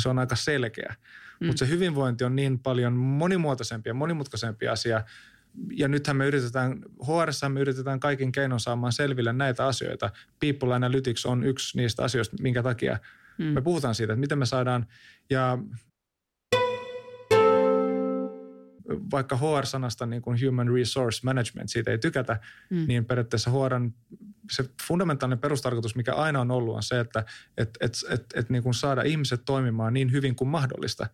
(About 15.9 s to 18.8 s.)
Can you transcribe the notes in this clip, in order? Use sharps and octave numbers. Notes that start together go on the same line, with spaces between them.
B4
G3 C4 A4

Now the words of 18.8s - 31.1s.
vaikka HR-sanasta niin kuin Human Resource Management, siitä ei tykätä, mm. niin periaatteessa HR se fundamentaalinen perustarkoitus, mikä aina on ollut, on se, että et, et, et, et niin kuin saada ihmiset toimimaan niin hyvin kuin mahdollista.